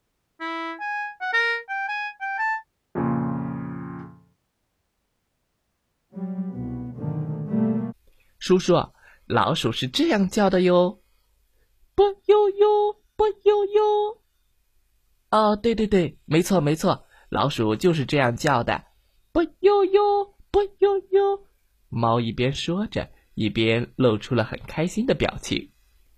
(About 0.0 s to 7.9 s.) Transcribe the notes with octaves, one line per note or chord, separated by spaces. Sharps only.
E4
G#5
F#5
A#4
G5
G#5
G5
A5
F2 A#2 C#3
F#3 G3
C2 B2 B3
B1 G#2 D3 D#3 A3
B2 G3 A3 A#3